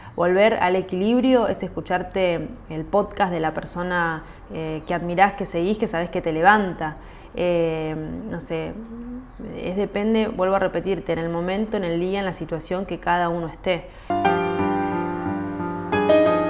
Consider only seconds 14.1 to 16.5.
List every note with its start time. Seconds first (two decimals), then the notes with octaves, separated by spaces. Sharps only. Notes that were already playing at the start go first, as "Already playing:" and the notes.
Already playing: G2 F4 F5
14.25 F3 G4 G5
14.59 G2
14.92 F3
15.25 G2
15.59 F3
15.92 G2 G#4 G#5
16.09 D#4 D#5
16.26 F3 D#4 D#5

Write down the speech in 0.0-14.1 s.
Volver al equilibrio es escucharte el podcast de la persona eh, que admirás, que seguís, que sabes que te levanta. Eh, no sé, es depende, vuelvo a repetirte, en el momento, en el día, en la situación que cada uno esté.